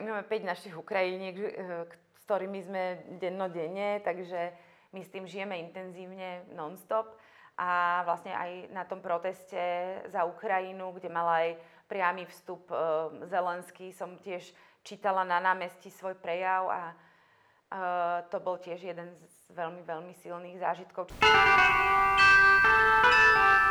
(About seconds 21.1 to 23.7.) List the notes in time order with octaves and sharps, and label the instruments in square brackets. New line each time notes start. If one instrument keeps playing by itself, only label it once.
[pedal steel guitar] A4 [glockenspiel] B5 F#6 C7
[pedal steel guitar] G4
G4
F#4
G4
[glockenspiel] D6 G6 B6 E7 G7
[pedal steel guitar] A4
B4
[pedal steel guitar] A4 [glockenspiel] E6 A6 E7
[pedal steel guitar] G4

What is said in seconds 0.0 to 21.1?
my máme 5 našich Ukrajiniek, eh, s ktorými sme dennodenne, takže my s tým žijeme intenzívne non-stop. A vlastne aj na tom proteste za Ukrajinu, kde mala aj priamy vstup e, Zelenský, som tiež čítala na námestí svoj prejav a e, to bol tiež jeden z veľmi, veľmi silných zážitkov.